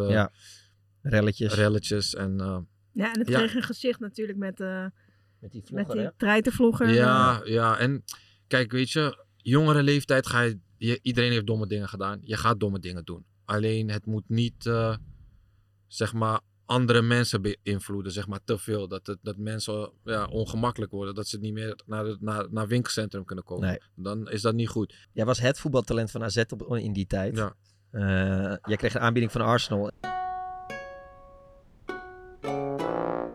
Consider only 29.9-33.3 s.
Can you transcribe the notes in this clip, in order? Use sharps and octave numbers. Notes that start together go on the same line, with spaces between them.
F#4
C#5
F#4
C#3 A4 D5 F#5
A#1 E3 E4 B4